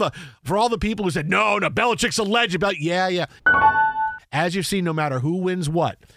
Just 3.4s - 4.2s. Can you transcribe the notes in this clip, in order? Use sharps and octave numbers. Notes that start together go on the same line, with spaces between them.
F#6
C#6
A5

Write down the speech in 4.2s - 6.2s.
As you've seen, no matter who wins what.